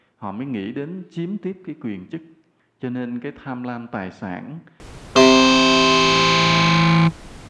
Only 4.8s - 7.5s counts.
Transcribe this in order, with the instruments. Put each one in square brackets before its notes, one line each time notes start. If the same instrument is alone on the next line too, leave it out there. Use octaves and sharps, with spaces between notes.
[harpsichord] C3 [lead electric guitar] E3 C5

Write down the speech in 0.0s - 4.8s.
Họ mới nghĩ đến chiếm tiếp cái quyền chức. Cho nên cái tham lam tài sản